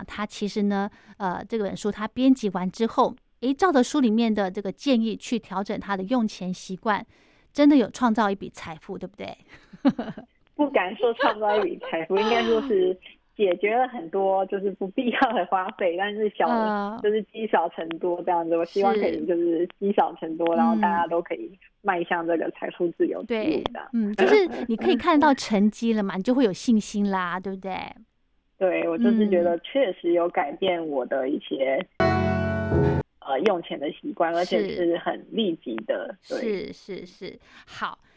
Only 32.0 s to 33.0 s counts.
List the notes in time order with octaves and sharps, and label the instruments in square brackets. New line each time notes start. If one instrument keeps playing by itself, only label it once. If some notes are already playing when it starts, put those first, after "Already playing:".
Already playing: [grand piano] F#2 C#3 F#3 A3 [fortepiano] E4 F#4
[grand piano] E2 C#3 F3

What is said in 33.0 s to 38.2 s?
呃用钱的习惯，而且是是很立即的。对，是是是，好，